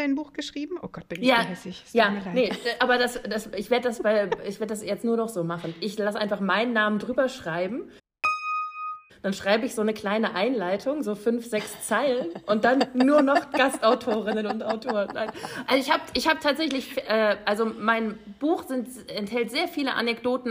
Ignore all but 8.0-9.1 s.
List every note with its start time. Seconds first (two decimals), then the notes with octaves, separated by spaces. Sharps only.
8.24 D#6 D#7